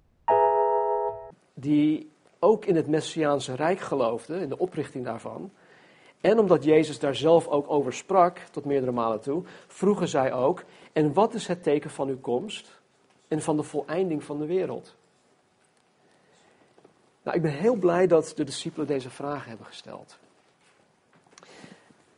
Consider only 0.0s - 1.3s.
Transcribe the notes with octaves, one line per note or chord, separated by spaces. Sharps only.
G#4 B4 E5 G#5 A#5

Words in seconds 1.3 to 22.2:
die ook in het Messiaanse Rijk geloofden, in de oprichting daarvan, en omdat Jezus daar zelf ook over sprak, tot meerdere malen toe, vroegen zij ook: En wat is het teken van uw komst en van de voleinding van de wereld? Nou, ik ben heel blij dat de discipelen deze vragen hebben gesteld.